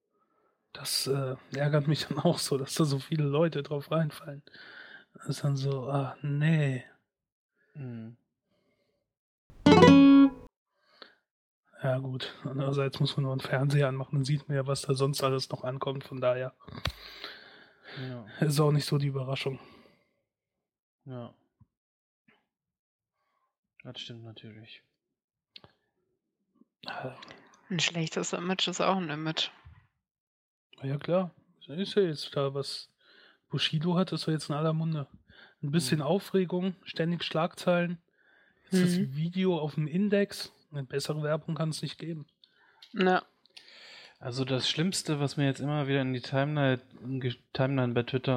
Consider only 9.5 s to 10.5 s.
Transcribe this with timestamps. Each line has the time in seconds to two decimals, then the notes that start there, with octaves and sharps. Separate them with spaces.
9.66 D4
9.71 A4
9.77 F#4
9.82 B4
9.87 C#4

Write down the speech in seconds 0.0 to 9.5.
Das äh, ärgert mich dann auch so, dass da so viele Leute drauf reinfallen. Das ist dann so, ah, nee. Mhm.